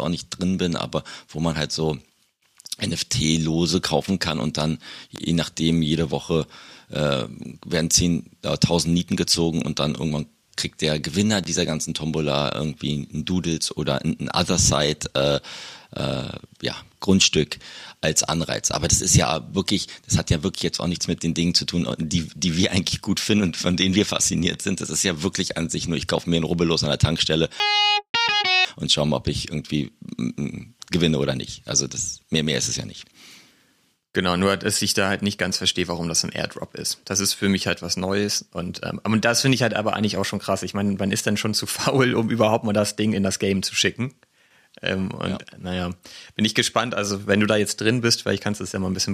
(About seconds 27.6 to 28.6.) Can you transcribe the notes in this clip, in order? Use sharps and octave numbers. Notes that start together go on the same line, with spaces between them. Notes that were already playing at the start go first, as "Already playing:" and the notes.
Already playing: G#4
A#4
G#4
F#4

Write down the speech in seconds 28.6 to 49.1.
und schaue mal, ob ich irgendwie mm, mm, gewinne oder nicht. Also das mehr, mehr ist es ja nicht. Genau, nur dass ich da halt nicht ganz verstehe, warum das ein Airdrop ist. Das ist für mich halt was Neues und ähm, und das finde ich halt aber eigentlich auch schon krass. Ich meine, man ist dann schon zu faul, um überhaupt mal das Ding in das Game zu schicken. Ähm, und ja. naja, bin ich gespannt. Also wenn du da jetzt drin bist, weil ich kannst es ja mal ein bisschen